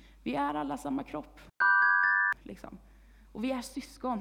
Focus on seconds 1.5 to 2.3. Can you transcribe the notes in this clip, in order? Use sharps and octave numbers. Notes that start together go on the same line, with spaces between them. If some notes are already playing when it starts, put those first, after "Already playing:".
B5 D6 F#6 G6
G#6
A6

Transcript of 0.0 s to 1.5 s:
Vi är alla samma kropp.